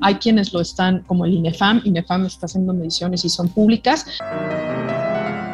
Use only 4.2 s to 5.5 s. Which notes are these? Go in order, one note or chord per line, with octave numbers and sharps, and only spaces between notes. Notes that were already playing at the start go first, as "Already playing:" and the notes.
Already playing: G1 E5
G2 D#3 F#3
E2 D#5
C3 E3 A3
C#2 E5
C3 F3 G#3
F#5
G1 F5